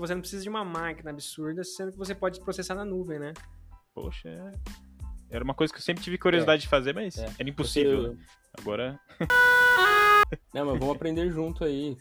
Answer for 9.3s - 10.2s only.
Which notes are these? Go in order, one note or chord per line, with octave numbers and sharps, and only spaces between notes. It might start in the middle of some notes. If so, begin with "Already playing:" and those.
Already playing: B4
F#4
G#4